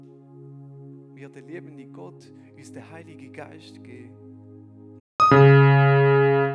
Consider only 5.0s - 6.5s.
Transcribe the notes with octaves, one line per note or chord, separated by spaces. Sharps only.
D#6
C#3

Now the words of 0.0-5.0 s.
wird der liebende Gott uns den Heiligen Geist geben,